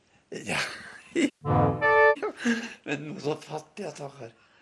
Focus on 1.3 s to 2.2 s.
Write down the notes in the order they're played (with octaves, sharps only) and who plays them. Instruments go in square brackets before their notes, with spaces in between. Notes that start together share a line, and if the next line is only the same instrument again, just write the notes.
[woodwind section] F2 G#2 B2 D3 E3 A#3
A4 D5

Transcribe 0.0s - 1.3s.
Ja.